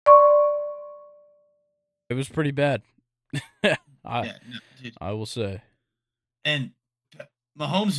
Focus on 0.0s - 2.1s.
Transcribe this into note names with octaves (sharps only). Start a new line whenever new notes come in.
D5 C6 C#6